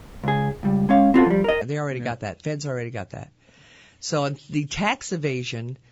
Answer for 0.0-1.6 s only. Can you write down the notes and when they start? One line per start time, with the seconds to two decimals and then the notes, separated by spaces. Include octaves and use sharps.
0.24 C#2 G#4
0.63 C#2 G3
0.89 G#3 C#4 F5
1.14 C4 F4 F#4 A4
1.26 F3 G3
1.44 A#4 D#5